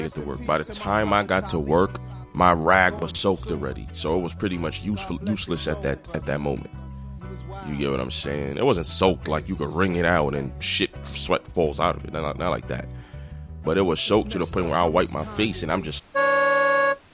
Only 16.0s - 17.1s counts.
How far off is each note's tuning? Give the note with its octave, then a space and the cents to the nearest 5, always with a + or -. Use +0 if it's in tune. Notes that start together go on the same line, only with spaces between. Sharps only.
E3 -35 D4 -35 C#5 +0